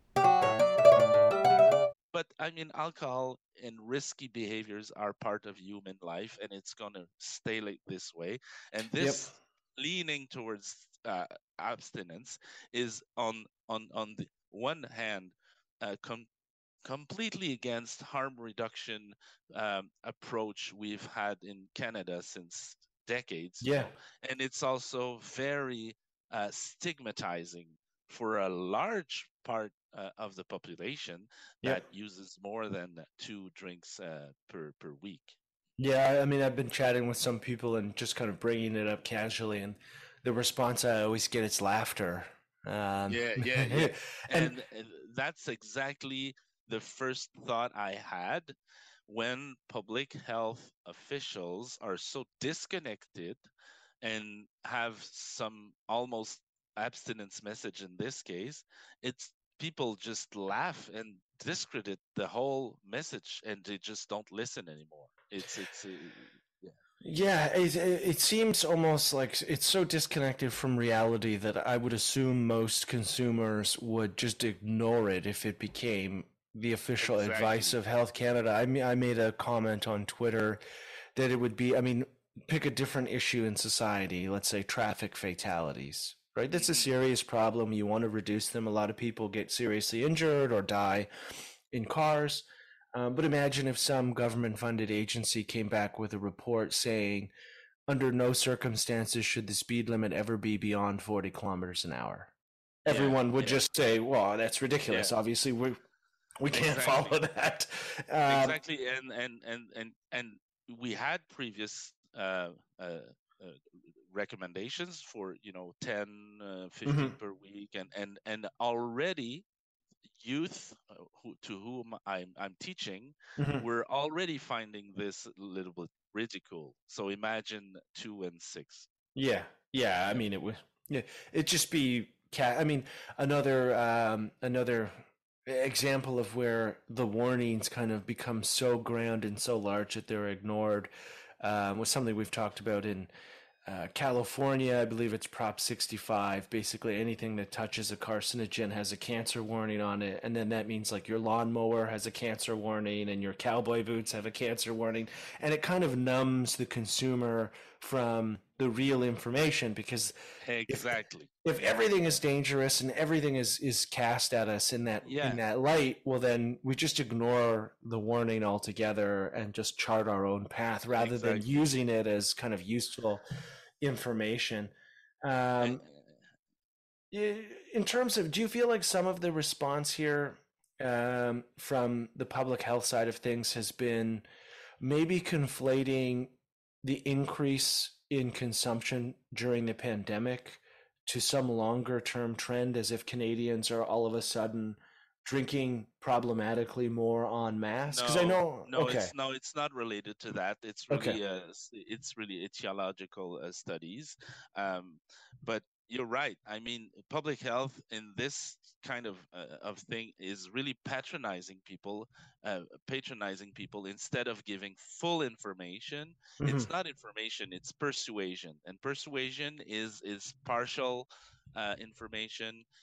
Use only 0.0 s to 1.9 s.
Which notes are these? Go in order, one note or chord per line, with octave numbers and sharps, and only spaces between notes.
G4
F#3 F#4
A2 C#5
F#3 D5
A2 E5
D5
C#5
A2 D5
A2
G3 E5
F#5
G3
E5
C#3 D5